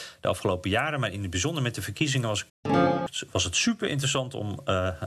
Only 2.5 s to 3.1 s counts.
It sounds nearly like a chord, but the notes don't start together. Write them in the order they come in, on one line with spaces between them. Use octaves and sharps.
D3 C#4 F3